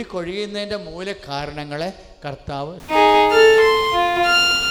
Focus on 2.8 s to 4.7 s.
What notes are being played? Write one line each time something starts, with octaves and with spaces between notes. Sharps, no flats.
D#4 G#4
A4 F6
C6
F4
F6